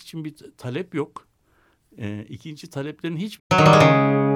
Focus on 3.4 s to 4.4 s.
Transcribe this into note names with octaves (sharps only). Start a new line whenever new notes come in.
F#3
D#3
G3
G#3
C#3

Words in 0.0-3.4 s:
için bir talep yok. E, ikinci taleplerin hiç